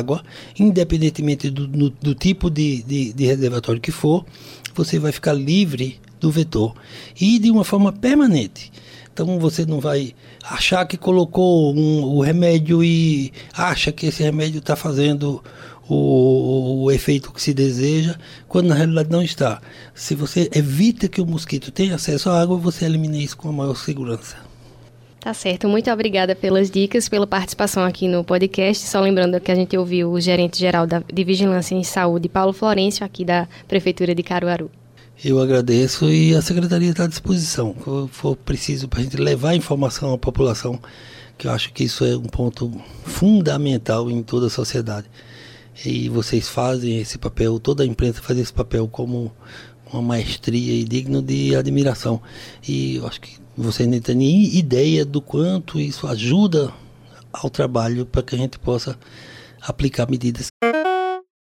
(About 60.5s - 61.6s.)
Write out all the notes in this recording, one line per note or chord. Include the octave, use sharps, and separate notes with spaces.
A#3
D#4
F#4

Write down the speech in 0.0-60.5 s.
água, independentemente do, do, do tipo de, de, de, reservatório que for, você vai ficar livre do vetor e de uma forma permanente. Então você não vai achar que colocou um, o remédio e acha que esse remédio está fazendo o, o, efeito que se deseja, quando na realidade não está. Se você evita que o mosquito tenha acesso à água, você elimina isso com a maior segurança. Tá certo. Muito obrigada pelas dicas, pela participação aqui no podcast. Só lembrando que a gente ouviu o gerente geral da, de Vigilância em Saúde, Paulo Florencio, aqui da Prefeitura de Caruaru. Eu agradeço e a Secretaria está à disposição. Se for preciso para a gente levar informação à população, que eu acho que isso é um ponto fundamental em toda a sociedade. E vocês fazem esse papel, toda a imprensa faz esse papel como uma maestria e digno de admiração. E eu acho que você não tem nem ideia do quanto isso ajuda ao trabalho para que a gente possa aplicar medidas